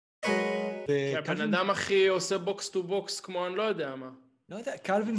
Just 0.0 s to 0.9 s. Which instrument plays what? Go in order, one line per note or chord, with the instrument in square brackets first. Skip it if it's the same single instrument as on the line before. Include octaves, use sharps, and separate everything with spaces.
[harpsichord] F#3 G#3 A#4 B4 C#5 D#5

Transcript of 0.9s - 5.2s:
כי הבן אדם הכי עושה box to box כמו אני לא יודע מה. לא יודע, קלווין